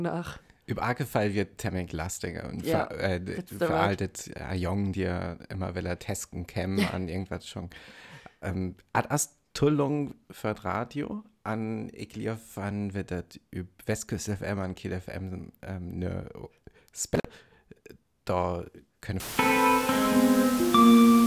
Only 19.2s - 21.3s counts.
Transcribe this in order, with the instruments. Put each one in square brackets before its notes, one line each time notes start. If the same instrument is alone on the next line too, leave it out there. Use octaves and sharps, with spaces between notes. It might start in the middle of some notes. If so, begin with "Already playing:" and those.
[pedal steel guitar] C4 A4 B4
G#3 C4
[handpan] B3
F4
[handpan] A#3 [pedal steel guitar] D6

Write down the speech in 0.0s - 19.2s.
nach. Über Arkefall wird Temmek lastiger und Ja, ver, äh, veraltet Jong, die ja immer will er testen kämen an irgendwas schon. Ähm, ad as Tullung für das Radio an glaube, wann wird das über Westküste FM an Kiel FM ähm, ne Spell da können